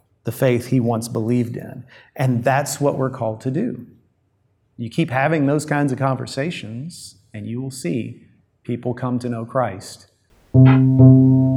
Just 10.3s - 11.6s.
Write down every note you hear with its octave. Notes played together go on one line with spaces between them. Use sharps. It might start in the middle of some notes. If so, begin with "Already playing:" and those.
C3
C3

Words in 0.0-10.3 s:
the faith he once believed in. And that's what we're called to do. You keep having those kinds of conversations, and you will see people come to know Christ.